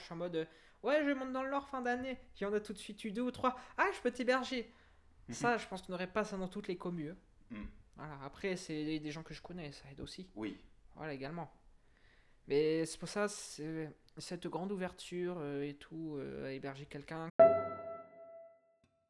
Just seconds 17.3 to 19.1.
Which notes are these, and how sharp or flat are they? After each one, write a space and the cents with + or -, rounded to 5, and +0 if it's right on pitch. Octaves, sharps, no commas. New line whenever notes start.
E5 +15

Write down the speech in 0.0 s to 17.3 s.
suis en mode euh, ouais je monte dans le Nord fin d'année, il y en a tout de suite eu deux ou trois, ah je peux t'héberger. Ça je pense qu'on n'aurait pas ça dans toutes les communes. Mm. Voilà, après c'est des- des gens que je connais, ça aide aussi. Oui. Voilà également. Mais c'est pour ça, c'est cette grande ouverture euh, et tout, euh, à héberger quelqu'un